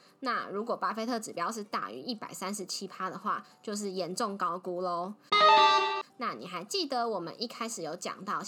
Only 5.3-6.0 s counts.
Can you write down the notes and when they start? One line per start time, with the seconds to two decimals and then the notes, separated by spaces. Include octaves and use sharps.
5.32 G#4
5.41 D#5
5.49 A5
5.57 G4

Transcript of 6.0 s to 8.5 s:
那你还记得我们一开始有讲到？